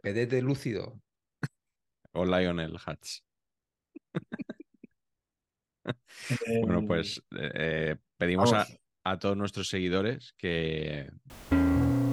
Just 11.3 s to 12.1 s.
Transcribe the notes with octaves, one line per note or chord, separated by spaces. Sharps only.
E2 C#4
B2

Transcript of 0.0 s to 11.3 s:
¿Pedete lúcido? O Lionel Hutz. eh, Bueno, pues eh, pedimos a, a todos nuestros seguidores que,